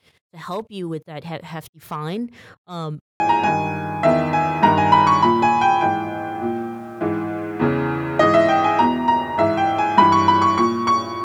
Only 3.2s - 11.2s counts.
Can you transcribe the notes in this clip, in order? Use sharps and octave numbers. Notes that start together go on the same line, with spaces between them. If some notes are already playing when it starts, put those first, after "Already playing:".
Already playing: G#2 E3 G5 G#5
A#5
G2 D#3 G#5
E2 D#3 E5
G#5
G2 D#3 A#5
G#5
B5
C#6
A#2 B5
G#5
G5
G#2 E3 G5
A#2
G#2 E3
E2 C#3 E3
G#2 E3 D#5
E5
G5
G#5
E2 B2 A#5
A#5
G#2 E3 E5
G5
G#5
G2 E3 B5
C#6
B5
C#6
A#2 C#6
C#6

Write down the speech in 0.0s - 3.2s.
to help you with that he- hefty fine. Um,